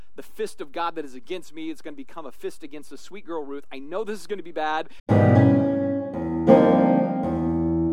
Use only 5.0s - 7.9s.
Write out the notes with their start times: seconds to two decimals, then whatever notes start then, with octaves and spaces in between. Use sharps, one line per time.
5.09 G#2 B2 D#3 E3 G3 G#3
5.35 C#4
6.14 E2
6.47 D3 F3 G3 A#3 C4 D#4
7.23 E2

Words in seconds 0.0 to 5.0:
The fist of God that is against me is going to become a fist against the sweet girl Ruth. I know this is going to be bad.